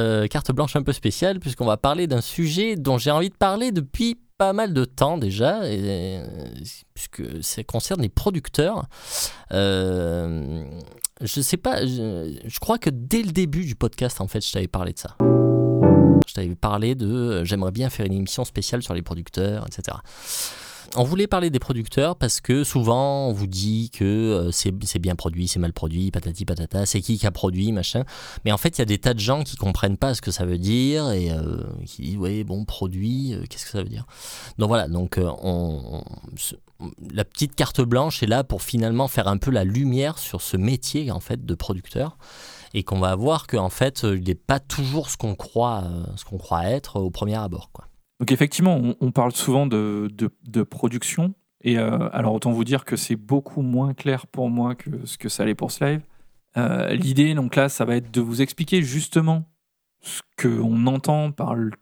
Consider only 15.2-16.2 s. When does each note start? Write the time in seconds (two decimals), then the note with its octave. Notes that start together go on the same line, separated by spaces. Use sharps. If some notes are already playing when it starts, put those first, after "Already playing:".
Already playing: B2 A3 C#4 E4 G4
15.81 F#2 C#3 E3 G3 D4